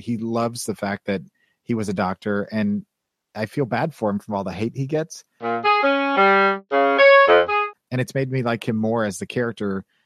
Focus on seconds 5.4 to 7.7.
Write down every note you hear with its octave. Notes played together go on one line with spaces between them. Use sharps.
A#2
G#4
C#4
G3
C#3
C#5
F2
G#4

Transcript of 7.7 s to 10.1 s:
And it's made me like him more as the character